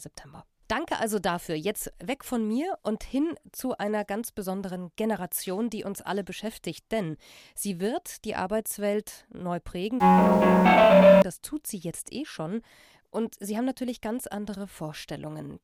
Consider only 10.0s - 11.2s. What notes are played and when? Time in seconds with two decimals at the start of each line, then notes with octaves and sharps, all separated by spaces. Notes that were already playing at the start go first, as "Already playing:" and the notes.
Already playing: F#3 G#5
10.18 G#2
10.42 F#3
10.65 A3 F#5
10.78 E5
10.90 F#3 D5
11.02 D5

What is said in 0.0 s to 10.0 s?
September. Danke also dafür. Jetzt weg von mir und hin zu einer ganz besonderen Generation, die uns alle beschäftigt. Denn sie wird die Arbeitswelt neu prägen.